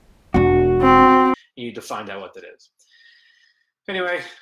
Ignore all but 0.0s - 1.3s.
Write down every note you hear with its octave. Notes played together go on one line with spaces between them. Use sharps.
E1 D4 F#4
C4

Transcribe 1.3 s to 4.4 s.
You need to find out what that is anyway,